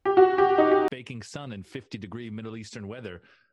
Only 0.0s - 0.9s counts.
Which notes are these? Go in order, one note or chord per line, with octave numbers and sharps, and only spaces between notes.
G4
F#4
G4
D#4
G4